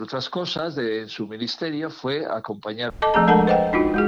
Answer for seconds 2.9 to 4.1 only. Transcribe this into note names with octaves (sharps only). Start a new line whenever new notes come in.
A4 D#5 A5 D6
F3 A3 C4 G#4 A#5
G#3 D4 A4 A#4 F#5 A5
B4 C5 D#5 F#5 G5
D4 D#4 F4 F#4
G#3 F#4 G#4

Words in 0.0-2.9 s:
otras cosas, de, en su ministerio fue acompañar